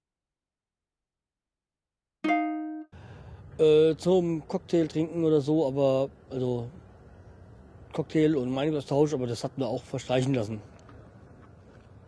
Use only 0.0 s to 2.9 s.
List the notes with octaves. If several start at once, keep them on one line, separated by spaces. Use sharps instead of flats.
D#4 F5